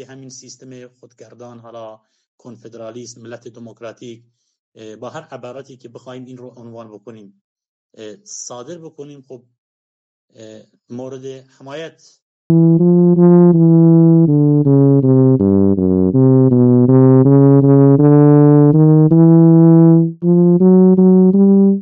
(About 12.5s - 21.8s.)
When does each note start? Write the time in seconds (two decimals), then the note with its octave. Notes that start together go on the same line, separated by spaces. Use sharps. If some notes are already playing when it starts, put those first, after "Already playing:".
Already playing: E3
12.79 F3
13.17 F3
13.54 E3
14.28 D3
14.65 C#3
15.03 C3
15.40 G2
15.77 F#2
16.14 C3
16.51 B2
16.88 C3
17.25 C#3
17.63 C#3
17.99 D3
18.74 D#3
19.11 E3
20.24 F3
20.60 F#3
20.98 F#3
21.34 G3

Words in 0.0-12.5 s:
همین سیستم خودگردان حالا کنفدرالیسم ملت دموکراتیک با هر عباراتی که بخوایم این رو عنوان بکنیم. صادر بکنیم خب مورد حمایت